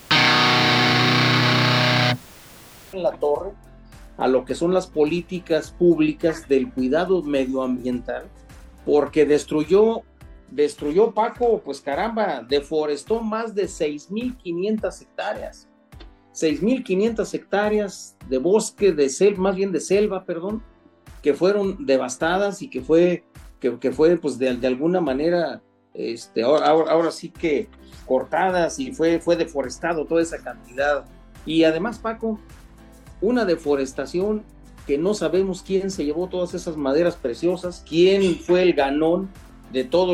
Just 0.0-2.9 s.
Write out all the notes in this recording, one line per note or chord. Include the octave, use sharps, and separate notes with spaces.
B2 D#3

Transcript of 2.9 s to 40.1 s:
en la torre a lo que son las políticas públicas del cuidado medioambiental, porque destruyó, destruyó Paco, pues caramba, deforestó más de 6.500 hectáreas, 6.500 hectáreas de bosque, de selva, más bien de selva, perdón, que fueron devastadas y que fue, que, fue pues de, de alguna manera este, ahora, ahora, sí que cortadas y fue, fue deforestado toda esa cantidad. Y además, Paco, una deforestación que no sabemos quién se llevó todas esas maderas preciosas, quién fue el ganón de todo